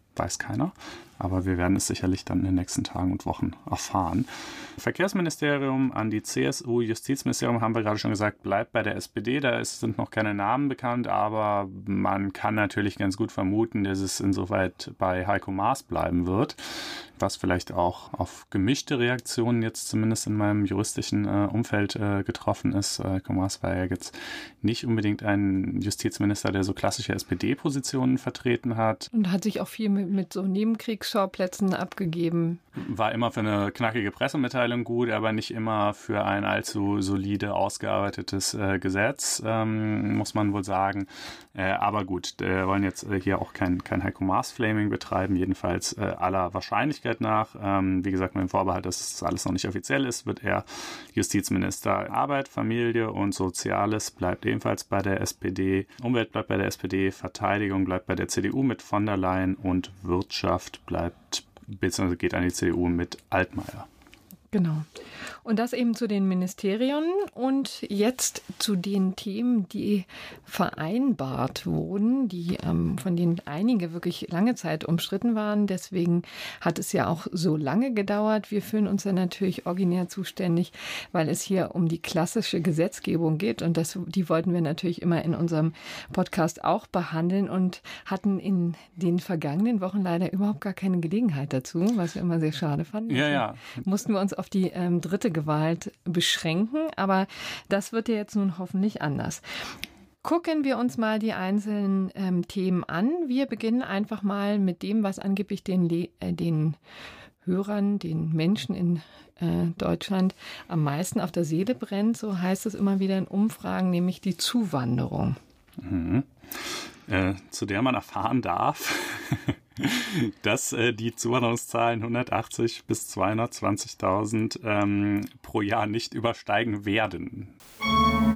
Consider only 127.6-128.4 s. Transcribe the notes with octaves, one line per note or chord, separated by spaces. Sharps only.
D#2 C#3 A3 C#6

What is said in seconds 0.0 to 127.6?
weiß keiner. Aber wir werden es sicherlich dann in den nächsten Tagen und Wochen erfahren. Verkehrsministerium an die CSU, Justizministerium haben wir gerade schon gesagt, bleibt bei der SPD. Da ist, sind noch keine Namen bekannt, aber man kann natürlich ganz gut vermuten, dass es insoweit bei Heiko Maas bleiben wird was vielleicht auch auf gemischte Reaktionen jetzt zumindest in meinem juristischen äh, Umfeld äh, getroffen ist. Äh, Komas war ja jetzt nicht unbedingt ein Justizminister, der so klassische SPD-Positionen vertreten hat. Und hat sich auch viel mit, mit so Nebenkriegsschauplätzen abgegeben. War immer für eine knackige Pressemitteilung gut, aber nicht immer für ein allzu solide ausgearbeitetes äh, Gesetz, ähm, muss man wohl sagen. Äh, aber gut, wir wollen jetzt äh, hier auch kein, kein Heiko Maas-Flaming betreiben, jedenfalls äh, aller Wahrscheinlichkeit nach. Ähm, wie gesagt, mit dem Vorbehalt, dass das alles noch nicht offiziell ist, wird er Justizminister. Arbeit, Familie und Soziales bleibt ebenfalls bei der SPD. Umwelt bleibt bei der SPD. Verteidigung bleibt bei der CDU mit von der Leyen und Wirtschaft bleibt beziehungsweise geht an die CDU mit Altmaier. Genau. Und das eben zu den Ministerien und jetzt zu den Themen, die vereinbart wurden, die ähm, von denen einige wirklich lange Zeit umstritten waren. Deswegen hat es ja auch so lange gedauert. Wir fühlen uns ja natürlich originär zuständig, weil es hier um die klassische Gesetzgebung geht und das, die wollten wir natürlich immer in unserem Podcast auch behandeln und hatten in den vergangenen Wochen leider überhaupt gar keine Gelegenheit dazu, was wir immer sehr schade fanden. Ja, ja. Mussten wir uns auf die ähm, dritte Gewalt beschränken, aber das wird ja jetzt nun hoffentlich anders. Gucken wir uns mal die einzelnen ähm, Themen an. Wir beginnen einfach mal mit dem, was angeblich den, Le äh, den Hörern, den Menschen in äh, Deutschland am meisten auf der Seele brennt. So heißt es immer wieder in Umfragen, nämlich die Zuwanderung. Mhm. Äh, zu der man erfahren darf, dass äh, die Zuwanderungszahlen 180 bis 220.000 ähm, pro Jahr nicht übersteigen werden.